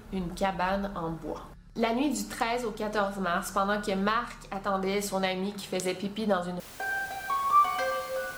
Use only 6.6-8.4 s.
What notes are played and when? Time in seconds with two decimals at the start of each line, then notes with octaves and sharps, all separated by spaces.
6.80 G5
7.11 G5
7.30 C#6
7.50 D6
7.64 F#5
7.79 C5
8.16 F#6